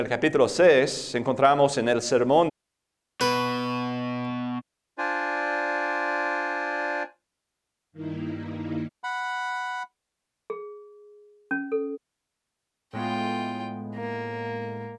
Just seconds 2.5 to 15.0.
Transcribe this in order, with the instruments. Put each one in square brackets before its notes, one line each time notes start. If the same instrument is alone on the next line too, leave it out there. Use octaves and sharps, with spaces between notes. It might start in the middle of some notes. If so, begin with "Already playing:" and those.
[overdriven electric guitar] B2 [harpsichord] B4
[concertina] D4 F4 C5 D5 G#5
[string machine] G2 D#3 A#3 D#4 E4
[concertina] F#5 B5
[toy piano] G#4
C#4
A4
[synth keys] A2 G#3 B3 [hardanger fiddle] F4 G5
[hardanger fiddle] A#3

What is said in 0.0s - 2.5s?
el capítulo 6 encontramos en el sermón